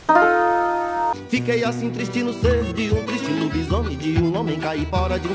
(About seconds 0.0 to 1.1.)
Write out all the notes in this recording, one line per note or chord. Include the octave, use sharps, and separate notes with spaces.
D#4
F4
A4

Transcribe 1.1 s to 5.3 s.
Fiquei assim triste no ser de um triste lobisomem De um homem caipora, de um